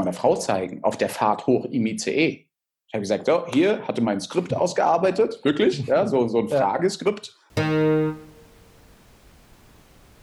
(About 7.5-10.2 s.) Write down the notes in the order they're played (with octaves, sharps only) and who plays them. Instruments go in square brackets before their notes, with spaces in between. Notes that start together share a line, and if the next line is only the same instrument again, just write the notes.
[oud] D#3